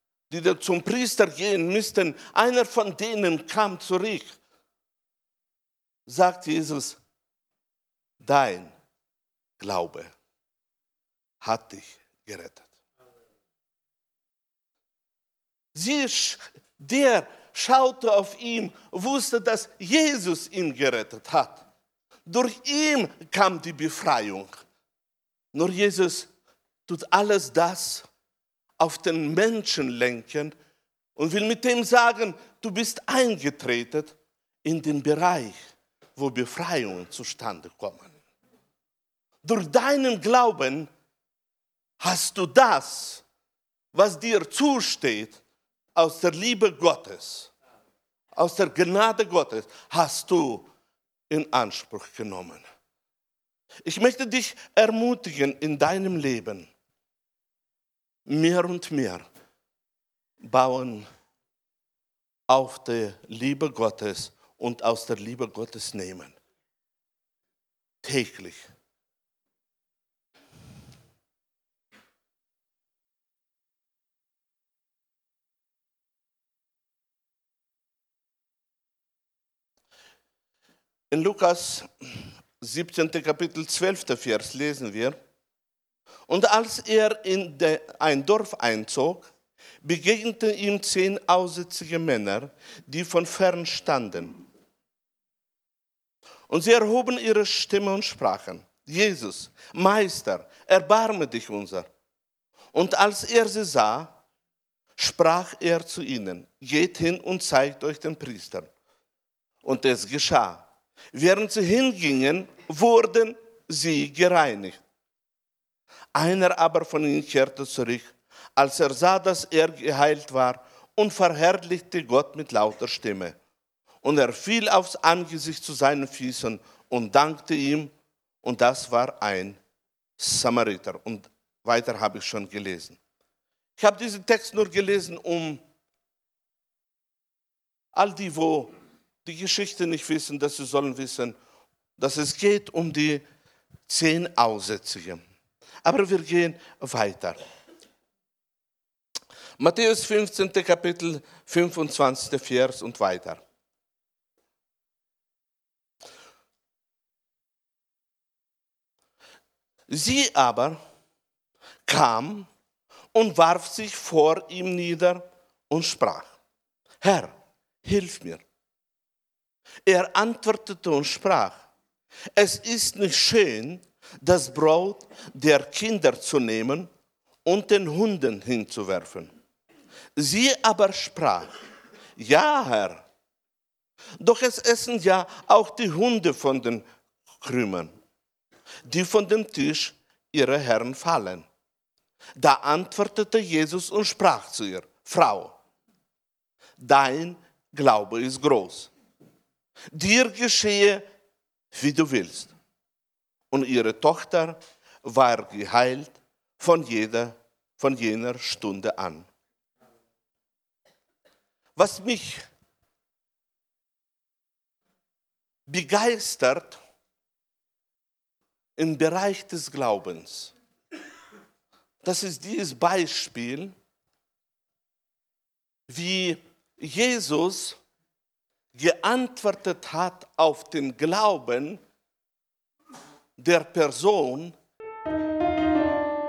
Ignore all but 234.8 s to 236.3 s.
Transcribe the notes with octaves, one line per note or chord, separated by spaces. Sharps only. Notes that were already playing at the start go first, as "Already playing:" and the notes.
Already playing: A4
D#4
F4
D#4
D4